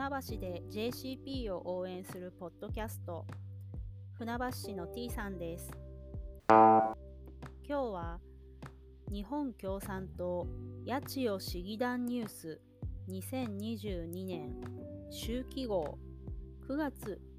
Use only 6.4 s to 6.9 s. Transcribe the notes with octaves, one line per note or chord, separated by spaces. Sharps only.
A2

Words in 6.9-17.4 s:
今日は日本共産党八千代市議団ニュース 2022年 秋季号 9月